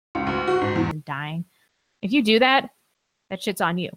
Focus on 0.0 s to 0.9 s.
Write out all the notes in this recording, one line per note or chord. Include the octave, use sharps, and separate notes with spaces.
C#2
D2
F#4
G#2
E2